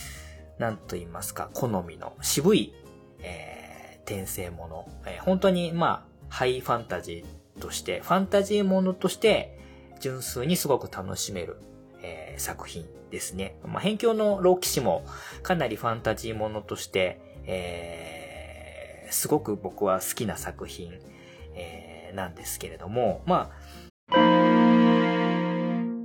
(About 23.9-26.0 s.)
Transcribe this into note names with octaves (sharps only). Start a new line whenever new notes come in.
F3 A#3 D#4 C5 B5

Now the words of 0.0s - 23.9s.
なんと言いますか、好みの渋い、えー、転生もの。えー、本当に、まあ、ハイファンタジーとして、ファンタジーものとして、純粋にすごく楽しめる、えー、作品ですね。まあ、辺境の老騎士もかなりファンタジーものとして、えー、すごく僕は好きな作品、えー、なんですけれども、まあ、